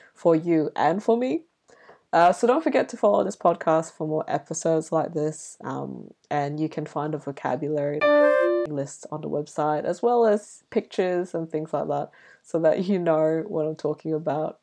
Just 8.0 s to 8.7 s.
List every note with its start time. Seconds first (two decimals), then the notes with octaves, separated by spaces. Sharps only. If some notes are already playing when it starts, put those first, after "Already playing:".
8.01 D4 D5
8.20 C5
8.39 F4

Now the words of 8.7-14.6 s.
list on the website as well as pictures and things like that so that you know what I'm talking about.